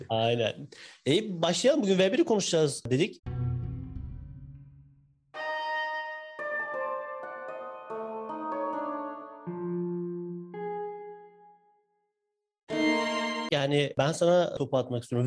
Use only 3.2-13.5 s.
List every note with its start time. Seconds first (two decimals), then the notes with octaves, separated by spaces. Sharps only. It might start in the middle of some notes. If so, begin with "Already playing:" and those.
3.26 F2 B2
3.62 E2 C4
3.96 C#3
5.34 D#5 A#5
6.39 D5
6.59 A5
6.74 C5
7.23 F#5
7.48 D#5
7.90 A3
8.29 D#4
8.52 C#5
8.73 D4
9.47 F3
10.54 G#4
12.70 A3 A#3 D#4 C6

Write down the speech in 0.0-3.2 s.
Aynen. E, başlayalım. Bugün Weber'i konuşacağız dedik.